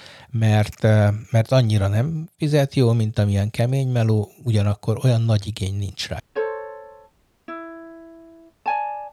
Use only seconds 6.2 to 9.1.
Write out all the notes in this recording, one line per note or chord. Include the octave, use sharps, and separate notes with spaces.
A4 C5 C#5
E4
D5 G#5 A5